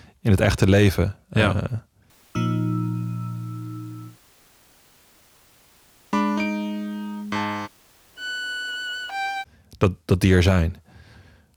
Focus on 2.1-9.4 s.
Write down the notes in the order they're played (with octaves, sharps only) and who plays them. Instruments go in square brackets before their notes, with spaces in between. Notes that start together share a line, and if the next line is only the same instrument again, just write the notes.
[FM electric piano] A#2 F3 D#4 E6
[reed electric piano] G#3 [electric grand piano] D4 B5 D6
[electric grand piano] D#4 D7
G#2 A5
[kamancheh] F#6
G5